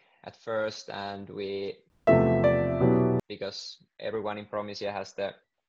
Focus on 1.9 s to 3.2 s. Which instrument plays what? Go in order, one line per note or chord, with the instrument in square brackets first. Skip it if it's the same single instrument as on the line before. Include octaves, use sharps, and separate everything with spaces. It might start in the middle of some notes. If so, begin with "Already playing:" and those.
[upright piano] E2 C3 F3 A3 [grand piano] E5
[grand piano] D5
[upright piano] B2 F#3 B3 E4 G4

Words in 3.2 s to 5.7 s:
because everyone in Promecia has the